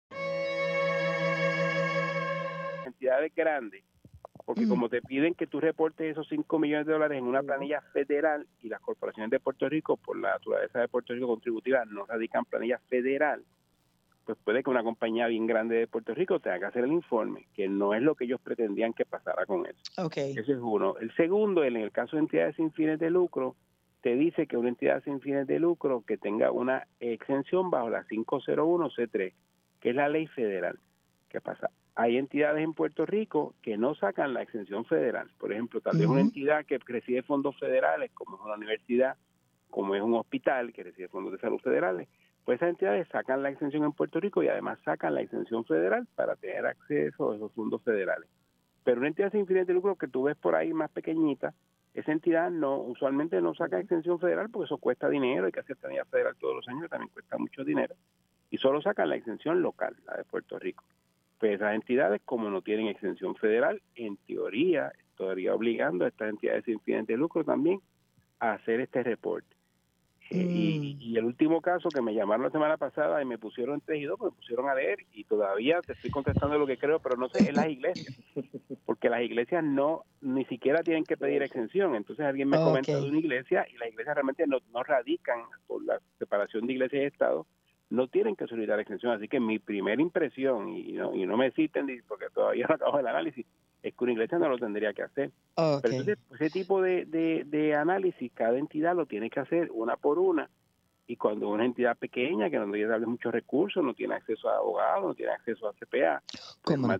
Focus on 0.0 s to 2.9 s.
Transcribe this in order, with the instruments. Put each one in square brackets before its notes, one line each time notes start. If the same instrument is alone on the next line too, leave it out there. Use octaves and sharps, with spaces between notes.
[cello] E3 C#5